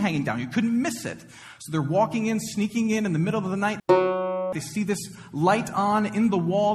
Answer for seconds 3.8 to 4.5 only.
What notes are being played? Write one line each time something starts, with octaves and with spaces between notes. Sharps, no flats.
F#3